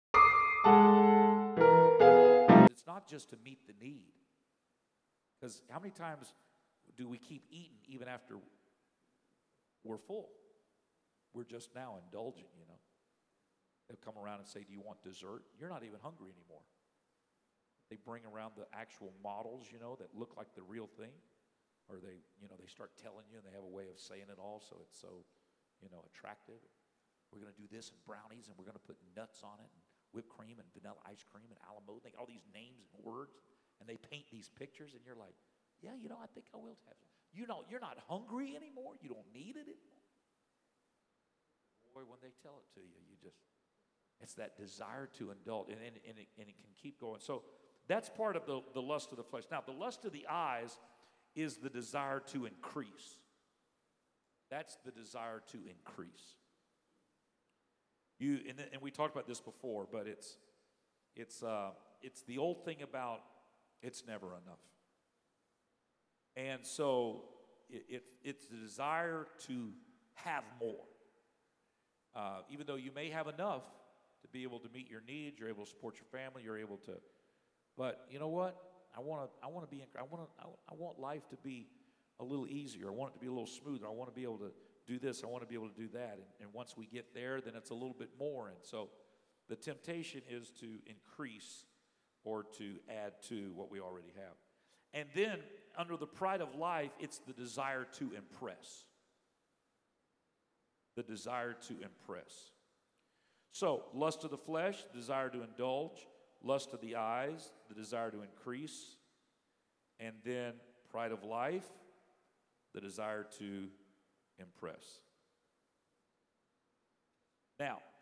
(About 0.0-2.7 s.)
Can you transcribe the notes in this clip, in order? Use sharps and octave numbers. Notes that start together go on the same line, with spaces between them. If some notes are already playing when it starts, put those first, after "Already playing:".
D6 D#6 C7
G#3 A4 F#5 A5
E3 A#4
B3 G#4 F5
C3 F3 G3 A3 D#4 E4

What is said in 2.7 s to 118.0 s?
it's not just to meet the need. Because how many times do we keep eating even after we're full? We're just now indulging, you know. Come around and say, Do you want dessert? You're not even hungry anymore. They bring around the actual models, you know, that look like the real thing. Or they, you know, they start telling you and they have a way of saying it all so it's so, you know, attractive. We're going to do this and brownies and we're going to put nuts on it and whipped cream and vanilla ice cream and à la mode. They all these names and words and they paint these pictures and you're like, yeah, you know, I think I will have some. You know, you're not hungry anymore. You don't need it anymore. Boy, when they tell it to you, you just, it's that desire to indulge and, and, and, it, and it can keep going. So that's part of the, the lust of the flesh. Now, the lust of the eyes is the desire to increase. That's the desire to increase. You, and, and we talked about this before, but it's, it's, uh, it's the old thing about it's never enough. And so it, it, it's the desire to have more. Uh, even though you may have enough to be able to meet your needs, you're able to support your family, you're able to. But you know what? I want to. I want to be. I want to. I want life to be a little easier. I want it to be a little smoother. I want to be able to do this. I want to be able to do that. And, and once we get there, then it's a little bit more. And so, the temptation is to increase or to add to what we already have. And then, under the pride of life, it's the desire to impress. The desire to impress. So, lust of the flesh, desire to indulge, lust of the eyes, the desire to increase, and then pride of life, the desire to impress. Now,